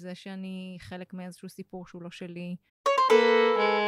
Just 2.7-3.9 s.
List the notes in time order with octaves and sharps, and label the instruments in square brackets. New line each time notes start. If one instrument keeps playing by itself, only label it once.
[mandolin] C#5
C5
[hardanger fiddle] A#3 [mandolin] A4 B4
[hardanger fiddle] G#3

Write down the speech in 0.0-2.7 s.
זה שאני חלק מאיזשהו סיפור שהוא לא שלי,